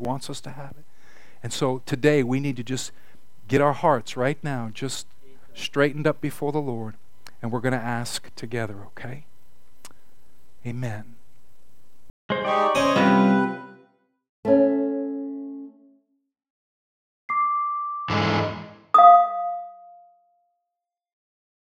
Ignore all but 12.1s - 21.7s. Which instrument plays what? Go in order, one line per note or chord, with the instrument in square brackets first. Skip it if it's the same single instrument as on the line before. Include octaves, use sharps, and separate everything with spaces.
[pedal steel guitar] G#3 C5
[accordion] G#3 D#4 G4 [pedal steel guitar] D5 C#6
[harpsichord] C#4 D#6 [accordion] C5 C#5 D#5
[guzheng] C3 G4 [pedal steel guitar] G3 F4 [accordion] B4
[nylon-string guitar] A3 C#4
[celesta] D6 C7
[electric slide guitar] G#2 D3 E3 [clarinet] G#3
[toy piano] F5 D#6